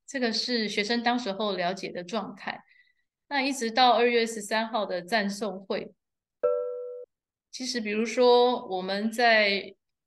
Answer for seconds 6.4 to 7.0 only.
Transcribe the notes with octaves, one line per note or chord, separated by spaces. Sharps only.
B4 D5